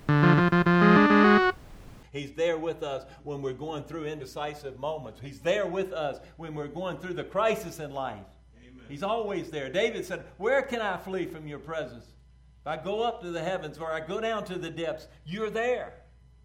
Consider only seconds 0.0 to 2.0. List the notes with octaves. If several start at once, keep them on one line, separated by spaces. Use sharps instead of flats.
D3
F3
F3
F3
F3
G#3
D4
G#3
F#4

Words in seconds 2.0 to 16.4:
He's there with us when we're going through indecisive moments. He's there with us when we're going through the crisis in life. Amen. He's always there. David said, Where can I flee from your presence? If I go up to the heavens or I go down to the depths, you're there.